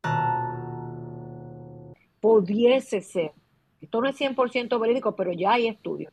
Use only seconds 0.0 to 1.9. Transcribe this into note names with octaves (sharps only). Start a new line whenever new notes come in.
D#1 B2 A5 A#5 F#6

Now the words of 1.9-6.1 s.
pudiese ser. Esto no es 100% verídico, pero ya hay estudios.